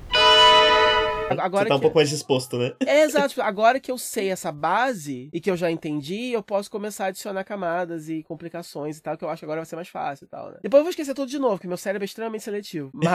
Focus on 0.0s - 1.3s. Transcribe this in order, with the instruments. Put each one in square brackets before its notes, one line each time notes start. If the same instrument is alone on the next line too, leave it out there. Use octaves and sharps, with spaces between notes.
[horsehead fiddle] A4 D#5 [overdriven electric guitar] B4 [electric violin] B5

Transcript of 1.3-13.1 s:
Agora, Você tá um que... pouco mais disposto, né? É exato, tipo, agora que eu sei essa base e que eu já entendi, eu posso começar a adicionar camadas e complicações e tal, que eu acho que agora vai ser mais fácil e tal, né? Depois eu vou esquecer tudo de novo, porque meu cérebro é extremamente seletivo.